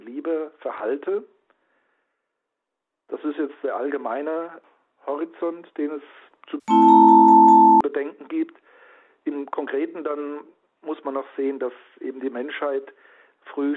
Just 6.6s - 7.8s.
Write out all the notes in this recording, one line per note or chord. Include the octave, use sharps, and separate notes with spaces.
A3 C4 E4 A5
A5
A#5
A5
A5
A5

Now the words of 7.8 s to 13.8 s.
bedenken gibt. Im Konkreten dann muss man noch sehen, dass eben die Menschheit früh